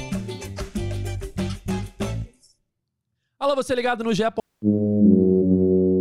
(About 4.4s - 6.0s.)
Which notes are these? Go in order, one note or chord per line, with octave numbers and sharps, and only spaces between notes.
G#2
F#2
F#2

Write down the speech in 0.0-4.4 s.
Alô, você ligado no GE.